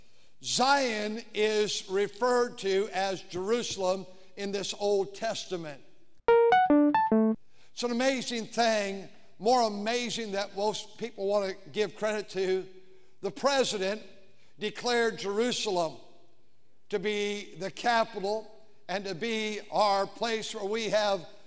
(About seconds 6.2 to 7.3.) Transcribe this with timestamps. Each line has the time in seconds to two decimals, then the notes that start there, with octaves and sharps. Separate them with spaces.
6.28 A#4
6.52 F#5
6.70 D4
6.94 A5
7.12 A3